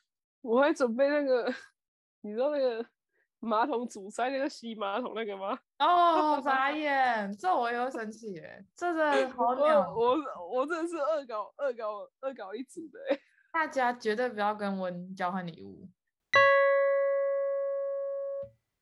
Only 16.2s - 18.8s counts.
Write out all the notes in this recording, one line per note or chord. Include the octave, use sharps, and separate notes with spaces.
C#5 B6